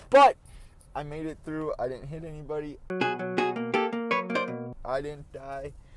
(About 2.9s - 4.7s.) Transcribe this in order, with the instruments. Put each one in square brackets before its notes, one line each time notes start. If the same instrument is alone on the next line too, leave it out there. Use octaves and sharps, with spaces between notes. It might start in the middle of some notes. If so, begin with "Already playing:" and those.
Already playing: [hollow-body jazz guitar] F#3
B2 F#4 G#4
F#3
B2 F#4 G#4
A#3
A#3 G4 A4
A#3
F#3 B4 C#5
A#3
C5 D5
B2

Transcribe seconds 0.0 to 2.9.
But I made it through. I didn't hit anybody.